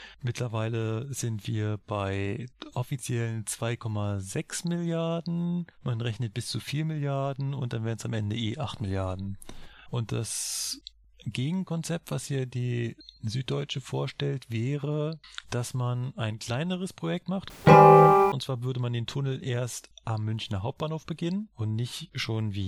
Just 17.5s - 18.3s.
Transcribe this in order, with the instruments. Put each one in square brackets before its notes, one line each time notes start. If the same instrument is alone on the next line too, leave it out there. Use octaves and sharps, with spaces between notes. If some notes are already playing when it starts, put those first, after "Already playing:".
[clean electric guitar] D#3 B4 C5 [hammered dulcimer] G3 G#3 [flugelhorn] G4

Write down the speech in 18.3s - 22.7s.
Und zwar würde man den Tunnel erst am Münchner Hauptbahnhof beginnen und nicht schon wie